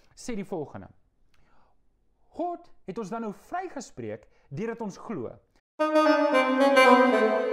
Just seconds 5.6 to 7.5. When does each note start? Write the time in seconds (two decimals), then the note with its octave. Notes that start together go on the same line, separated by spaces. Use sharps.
5.80 D#4
5.95 D#4
6.07 D4
6.33 C4
6.59 C#4
6.76 C4
6.86 B3
7.12 A3